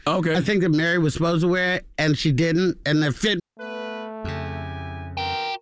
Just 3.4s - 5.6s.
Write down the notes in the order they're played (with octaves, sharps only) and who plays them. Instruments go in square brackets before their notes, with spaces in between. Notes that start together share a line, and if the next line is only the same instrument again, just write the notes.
[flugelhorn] A3 [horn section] B3 B4
[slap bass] F2 C#3 [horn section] E4 G4 G#5
[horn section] D#3 B3 C4 [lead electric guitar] F#4 G5 [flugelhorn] A#4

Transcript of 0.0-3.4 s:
Okay. I think that Mary was supposed to wear it, and she didn't, and it fit